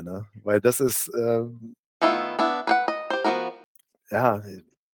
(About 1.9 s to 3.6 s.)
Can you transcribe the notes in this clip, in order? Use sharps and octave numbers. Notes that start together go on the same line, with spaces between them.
D#3 A3 B3 E4 F4
B3 D4 E4
B4 C5 F#5
D#5
G4 C5
F3 F#3 B3 F#4 A#4